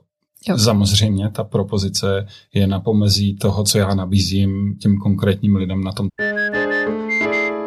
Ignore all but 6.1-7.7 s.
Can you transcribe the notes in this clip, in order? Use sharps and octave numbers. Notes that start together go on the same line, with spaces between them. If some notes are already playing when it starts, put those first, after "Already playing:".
G#3 A6
G#6
D4 G#4 C5 A6
A6
A3
C7
E4 G#4 D5
C7